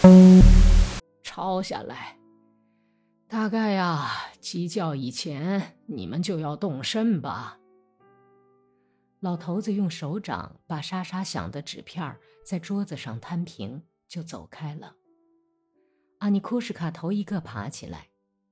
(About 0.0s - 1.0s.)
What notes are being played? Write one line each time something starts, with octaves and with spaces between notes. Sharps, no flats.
F#3
D#1